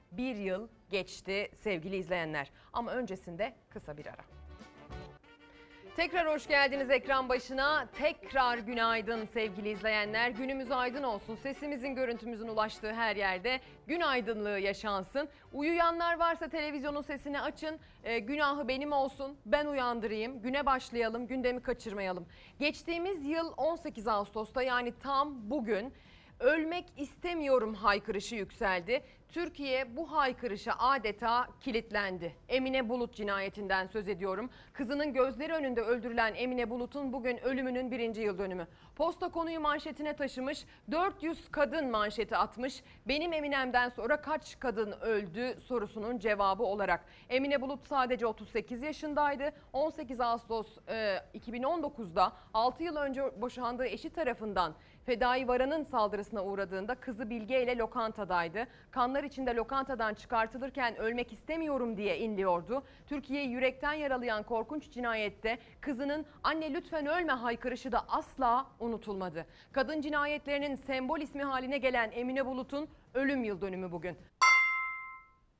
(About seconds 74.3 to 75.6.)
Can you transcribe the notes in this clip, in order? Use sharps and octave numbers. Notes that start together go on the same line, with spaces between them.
C6 E6 C7